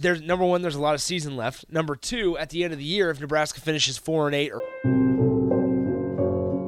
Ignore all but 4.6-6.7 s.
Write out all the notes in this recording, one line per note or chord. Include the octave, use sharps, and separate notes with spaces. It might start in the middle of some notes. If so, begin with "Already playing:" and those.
Already playing: C5
C2 C3 F#3
C2 C3 F#3 A4
C2 C3 F#3 C5
F#1 F#2 C#3 F#3
F#1 F#2 C#3 F#3 C#5
C#3 F#3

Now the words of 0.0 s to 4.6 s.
There's number one, there's a lot of season left. Number two, at the end of the year, if Nebraska finishes four and eight or